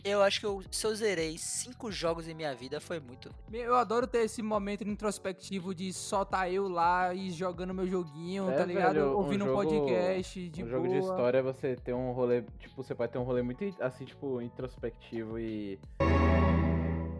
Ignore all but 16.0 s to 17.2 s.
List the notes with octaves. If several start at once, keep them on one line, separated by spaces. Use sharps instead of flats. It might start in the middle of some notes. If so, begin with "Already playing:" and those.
Already playing: E2 C#3 E3 G3 C#5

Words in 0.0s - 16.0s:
Eu acho que eu, se eu zerei cinco jogos em minha vida, foi muito. Eu adoro ter esse momento introspectivo de só tá eu lá e jogando meu joguinho, É, tá ligado? velho, um Ouvindo um, jogo- podcast de um boa. jogo de história você tem um rolê, tipo, você pode ter um rolê muito assim, tipo, introspectivo e,